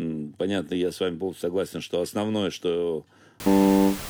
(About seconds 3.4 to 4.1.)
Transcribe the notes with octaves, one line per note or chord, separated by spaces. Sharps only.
G2